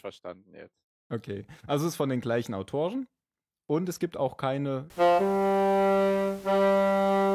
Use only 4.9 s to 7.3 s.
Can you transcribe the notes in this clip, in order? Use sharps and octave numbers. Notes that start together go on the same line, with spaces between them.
F3
G3
G3